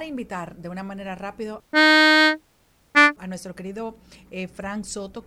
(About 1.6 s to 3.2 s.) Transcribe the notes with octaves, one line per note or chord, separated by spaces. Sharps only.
D#4
D4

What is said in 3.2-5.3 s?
a nuestro querido eh, Frank Soto,